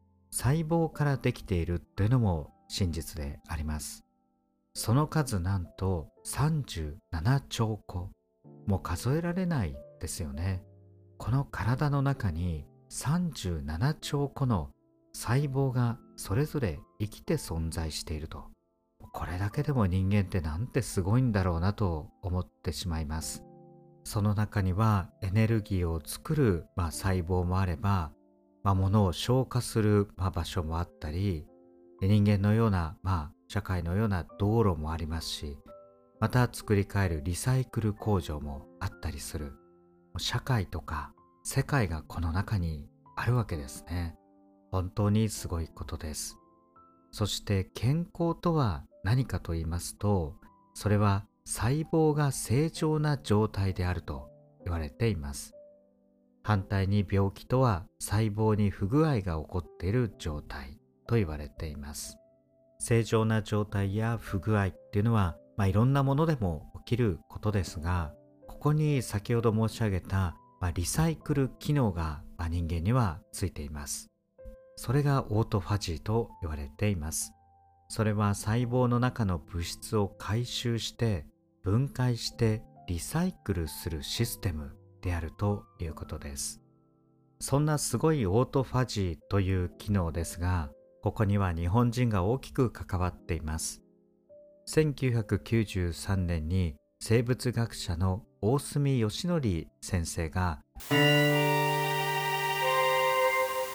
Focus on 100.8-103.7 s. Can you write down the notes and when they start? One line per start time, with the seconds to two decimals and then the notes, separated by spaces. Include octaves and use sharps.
100.91 D3 B5 F7
101.31 G4 A#5
102.61 C5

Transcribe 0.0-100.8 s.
細胞からできているというのも真実であります。その数なんと37 兆個。もう数えられないですよね。この体の中に37兆個の 細胞がそれぞれ生きて存在していると。これだけでも人間ってなんてすごいんだろうなと思ってしまいます。その中にはエネルギーを作る、まあ、細胞もあれば、まあ、物を消化する、まあ、場所もあったり、人間のような、まあ、社会のような道路もありますし、また作り変えるリサイクル工場もあったりする。社会とか世界がこの中にあるわけですね。本当にすごいことです。そして健康とは何かと言いますと、それは細胞が正常な状態であると言われています。反対に病気とは細胞に不具合が起こっている状態と言われています。正常な状態や不具合っていうのは、まあ、いろんなものでも起きることですが、ここに先ほど申し上げた、まあ、リサイクル機能が、人間にはついています。それがオートファジーと言われています。それは細胞の中の物質を回収して分解してリサイクルするシステムであるということです。そんなすごいオートファジーという機能ですが、ここには日本人が大きく関わっています。1993年に生物学者の大隅義則先生が